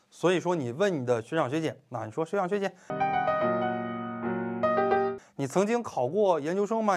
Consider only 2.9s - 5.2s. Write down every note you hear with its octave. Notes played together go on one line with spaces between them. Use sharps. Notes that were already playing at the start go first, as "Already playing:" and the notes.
Already playing: C3 D#3 G3 D#5 F#5
G5
F#5
D#5
A#2 F#3 D#5
F#5
A#2 F#3
D#5
G4
G4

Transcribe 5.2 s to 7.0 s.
你曾经考过研究生吗？